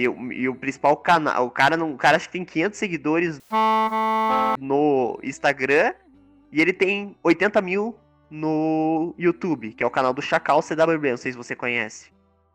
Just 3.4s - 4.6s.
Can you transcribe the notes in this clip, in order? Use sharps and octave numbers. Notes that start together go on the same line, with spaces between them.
A3
A3
C4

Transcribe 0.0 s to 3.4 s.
e o principal canal, o cara não, o cara acho que tem 500 seguidores